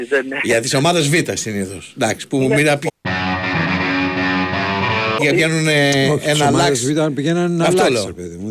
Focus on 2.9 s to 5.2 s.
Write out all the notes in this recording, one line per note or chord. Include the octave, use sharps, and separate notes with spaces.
F#2
F#2
E2
F#2
F#2
F#2
G2
B2
A2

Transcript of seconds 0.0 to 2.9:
Δεν είναι. Για τις ομάδες Β συνήθως. Εντάξει, που Ναι, μοίρα όχι.